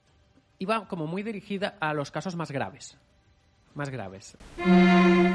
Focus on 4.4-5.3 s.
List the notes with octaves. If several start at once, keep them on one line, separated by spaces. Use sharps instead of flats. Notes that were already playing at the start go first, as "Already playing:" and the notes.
F#3 F4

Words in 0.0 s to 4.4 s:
iba como muy dirigida a los casos más graves. Más graves.